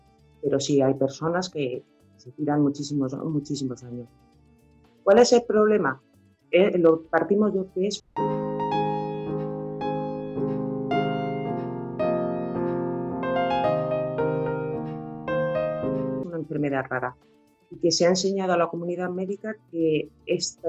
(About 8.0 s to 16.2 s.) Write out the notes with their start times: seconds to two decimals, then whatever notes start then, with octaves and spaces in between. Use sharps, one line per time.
8.16 D#3 G#3 C4 A#5
8.60 A#5
8.71 D#3 G#3 C4 G#5
9.26 D#3 G#3 C4
9.81 D#3 G#3 C4 G#5
10.36 C3 D#3 G#3 C4
10.91 C3 D#3 G#3 C4 F5
11.45 C3 F3 A#3
11.99 C3 F3 A#3 D#5
12.55 C3 F3 A#3
13.09 C3 F3 A#3
13.23 C5
13.36 F5
13.50 G#5
13.63 C3 D#3 C4 D#5
13.91 D#5
14.18 C3 D#3 C4 A#4
14.46 A#4
14.73 D#3 A#3
15.28 D#3 C5
15.32 A#3
15.55 D#5
15.83 C3 D#3 G#3 C4